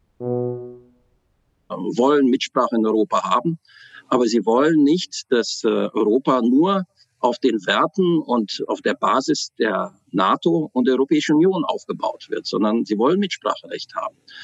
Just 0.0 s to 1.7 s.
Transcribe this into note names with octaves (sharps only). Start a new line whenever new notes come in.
B2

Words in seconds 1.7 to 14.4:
wollen Mitsprache in Europa haben. Aber sie wollen nicht, dass äh, Europa nur auf den Werten und auf der Basis der NATO und der Europäischen Union aufgebaut wird, sondern sie wollen Mitspracherecht haben.